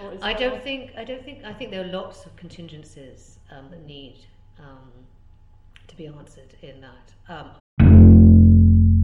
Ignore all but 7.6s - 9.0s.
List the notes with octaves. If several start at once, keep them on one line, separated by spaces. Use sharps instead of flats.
F1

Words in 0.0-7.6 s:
I don't think. I don't think. I think there are lots of contingencies um, that need um, to be answered in that.